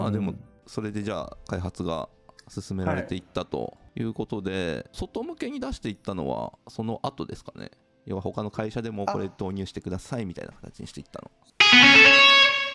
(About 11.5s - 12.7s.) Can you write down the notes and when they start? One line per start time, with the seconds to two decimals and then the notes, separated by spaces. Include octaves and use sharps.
11.61 G#4
11.72 B3
11.83 C#4
11.95 A4
12.06 C#5